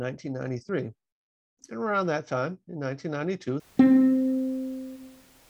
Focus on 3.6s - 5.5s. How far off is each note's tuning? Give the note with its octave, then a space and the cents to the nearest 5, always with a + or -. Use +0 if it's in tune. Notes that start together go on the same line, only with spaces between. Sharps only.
C4 -5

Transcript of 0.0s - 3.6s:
1993. And around that time, in 1992,